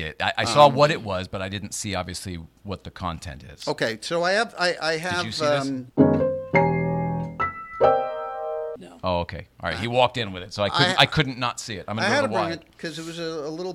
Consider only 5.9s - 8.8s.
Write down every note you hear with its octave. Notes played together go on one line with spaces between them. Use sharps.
F#2 D#3 G#3 B3 C#4
C5
E1 G4 C#5 G#5 A#5 C7
E6 B6
A#4 C5 D5 D#5 G5 E6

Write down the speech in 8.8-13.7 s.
this? Oh, okay. All right. He walked in with it, so I couldn't. I, I- couldn't not see it. I'm gonna had go to to bring it because it was a, a little